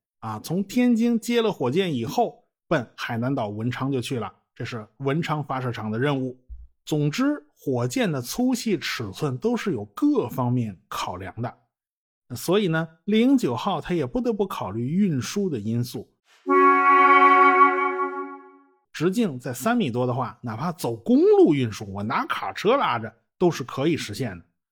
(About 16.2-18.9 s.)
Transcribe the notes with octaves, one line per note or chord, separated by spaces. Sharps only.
C#4 F#4